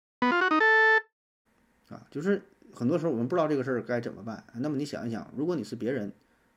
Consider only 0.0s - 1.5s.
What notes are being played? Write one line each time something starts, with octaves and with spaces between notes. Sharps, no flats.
B3
F4
F#4
D#4
A4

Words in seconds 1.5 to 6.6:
啊。就是很多时候我们不知道这个事儿该怎么办，那么你想一想，如果你是别人，